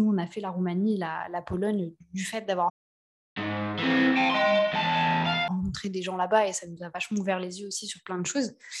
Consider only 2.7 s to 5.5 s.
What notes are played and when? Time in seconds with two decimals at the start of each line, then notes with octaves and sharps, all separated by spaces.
3.38 G#2
3.79 E3 C4
4.17 G5 A5
4.31 D#5 C6
4.73 E2 A5
5.26 F5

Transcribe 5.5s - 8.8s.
rencontré des gens là-bas et ça nous a vachement ouvert les yeux aussi sur plein de choses.